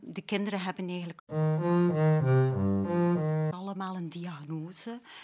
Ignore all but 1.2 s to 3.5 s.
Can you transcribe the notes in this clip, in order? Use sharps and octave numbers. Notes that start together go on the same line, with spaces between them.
D#3
F3
D#3
C3
G2
F3
D#3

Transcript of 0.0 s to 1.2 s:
de kinderen hebben eigenlijk